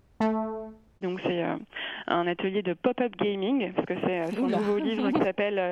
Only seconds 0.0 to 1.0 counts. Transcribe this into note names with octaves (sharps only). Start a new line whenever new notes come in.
A3